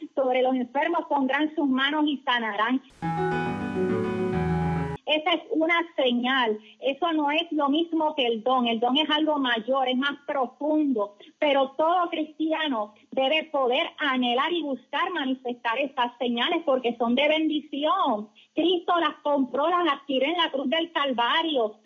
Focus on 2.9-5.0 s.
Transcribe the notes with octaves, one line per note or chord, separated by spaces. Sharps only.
E3
F#4
B3
G2
B3
F#3
A2
B3
F#3
E2
E3
C#3
C#3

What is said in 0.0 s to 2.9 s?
Sobre los enfermos pondrán sus manos y sanarán.